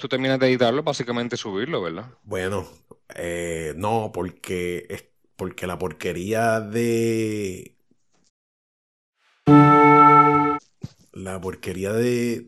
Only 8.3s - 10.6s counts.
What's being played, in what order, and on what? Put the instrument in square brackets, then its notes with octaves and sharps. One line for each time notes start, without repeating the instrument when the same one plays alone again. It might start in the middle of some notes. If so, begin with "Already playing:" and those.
[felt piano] D3 [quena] A4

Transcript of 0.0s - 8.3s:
tú terminas de editarlo, básicamente subirlo, ¿verdad? Bueno, eh, no, porque, es, porque la porquería de.